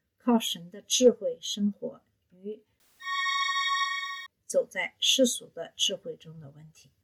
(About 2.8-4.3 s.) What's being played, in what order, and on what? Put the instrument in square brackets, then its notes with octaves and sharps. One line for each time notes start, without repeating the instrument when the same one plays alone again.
[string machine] C#6 A#6